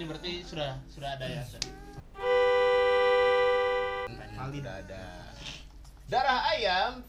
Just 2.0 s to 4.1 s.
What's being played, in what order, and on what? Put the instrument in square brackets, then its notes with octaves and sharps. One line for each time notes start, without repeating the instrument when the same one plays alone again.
[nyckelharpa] G4 B4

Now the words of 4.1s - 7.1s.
Valid. Udah ada. Darah ayam